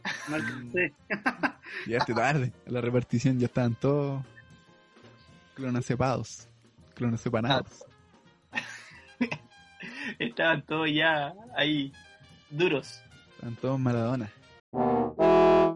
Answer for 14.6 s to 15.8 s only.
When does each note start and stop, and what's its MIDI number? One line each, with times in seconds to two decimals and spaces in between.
14.74 15.02 39
14.74 15.02 47
15.19 15.65 52
15.19 15.65 56
15.19 15.65 66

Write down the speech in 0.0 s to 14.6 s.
Mm. usted. Llegaste tarde. A la repartición ya estaban todos clonacepados. Clonacepanados. Estaban todos ya ahí duros. Estaban todos Maradona.